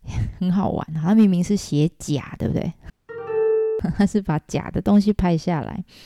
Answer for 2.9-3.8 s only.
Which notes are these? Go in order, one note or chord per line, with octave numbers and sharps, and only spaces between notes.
A#4
G4
A4